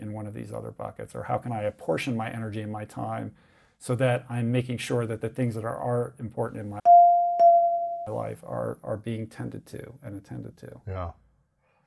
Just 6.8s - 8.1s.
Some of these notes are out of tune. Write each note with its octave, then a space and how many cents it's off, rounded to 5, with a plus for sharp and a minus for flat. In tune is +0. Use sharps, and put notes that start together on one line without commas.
F5 -5
F5 -30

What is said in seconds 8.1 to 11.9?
life are, are being tended to and attended to? Yeah.